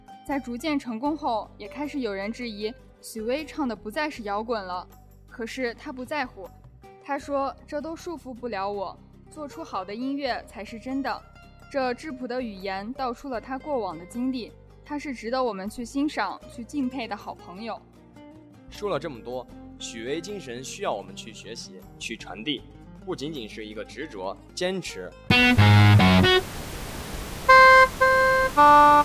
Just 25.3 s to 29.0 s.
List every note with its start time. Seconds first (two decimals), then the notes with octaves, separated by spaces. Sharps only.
25.31 B3
25.58 G#2 G#4
26.00 F#2 F#5
26.24 F#4
27.49 C5 C6
28.01 C5
28.57 D4